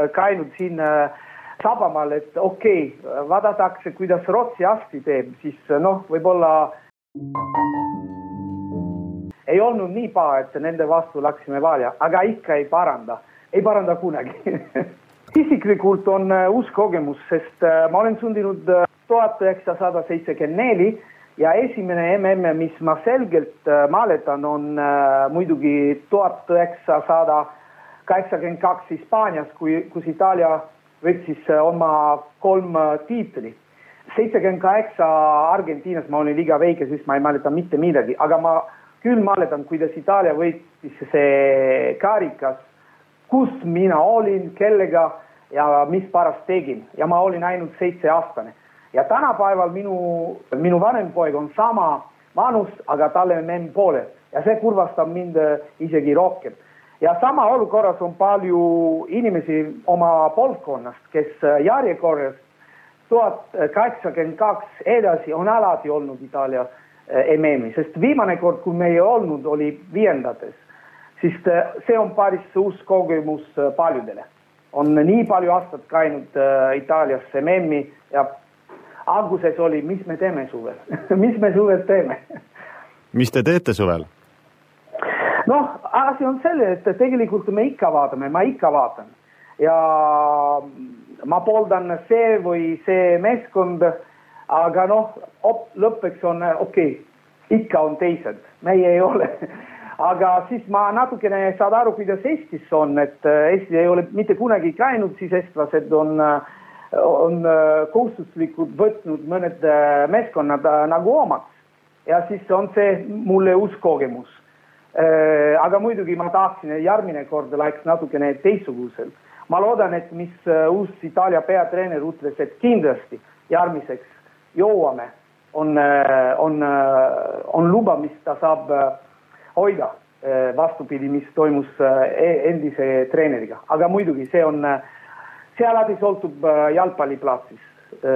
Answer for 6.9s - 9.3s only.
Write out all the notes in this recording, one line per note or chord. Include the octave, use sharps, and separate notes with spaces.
C#3
C6
D2 A#5
A5
F#2
G1
F2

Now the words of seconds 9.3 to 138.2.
ei olnud nii paha, et nende vastu läksime välja, aga ikka ei paranda, ei paranda kunagi. Isiklikult on uus kogemus, sest ma olen sündinud äh, tuhat üheksasada seitsekümmend neli ja esimene mm, mis ma selgelt mäletan, on muidugi tuhat üheksasada kaheksakümmend kaks Hispaanias, kui, kus Itaalia võttis uh, oma kolm uh, tiitlit seitsekümmend kaheksa Argentiinas ma olin liiga väike, siis ma ei mäleta mitte midagi, aga ma küll mäletan, kuidas Itaalia võitis see karikas, kus mina olin, kellega ja mis pärast tegin ja ma olin ainult seitseaastane. ja tänapäeval minu, minu vanem poeg on sama vanus, aga talle on memm poole ja see kurvastab mind isegi rohkem. Ja sama olukorras on palju inimesi oma põlvkonnast, kes järjekorras tuhat kaheksakümmend kaks edasi on alati olnud Itaalia eh, MM-i, sest viimane kord, kui me ei olnud, oli viiendates, siis eh, see on päris uus kogemus paljudele. on nii palju aastat käinud Itaalias MM-i ja alguses oli, mis me teeme suvel mis me suvel teeme mis te teete suvel? Noh, asi on selle, et tegelikult me ikka vaatame, ma ikka vaatan ja ma pooldan see või see meeskond, aga noh, lõppeks on okei okay,, ikka on teised, meie ei ole aga siis ma natukene saan aru, kuidas Eestis on, et äh, Eesti ei ole mitte kunagi käinud, siis eestlased on, äh, on äh, kohustuslikult võtnud mõned meeskonnad nagu omaks. ja siis on see mulle uus kogemus. Aga muidugi ma tahtsin, järgmine kord läks natukene teistsuguselt ma loodan, et mis uus Itaalia peatreener ütles, et kindlasti järgmiseks jõuame, on, on, on luba, mis ta saab hoida vastupidi, mis toimus e-, endise treeneriga, aga muidugi see on, see alati sõltub jalgpalliplatsist,